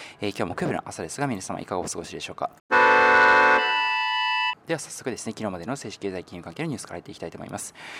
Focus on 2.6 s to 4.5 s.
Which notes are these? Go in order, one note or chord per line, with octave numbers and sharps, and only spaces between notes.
B3 D4 F#4 A4 B4 C5
A5 B5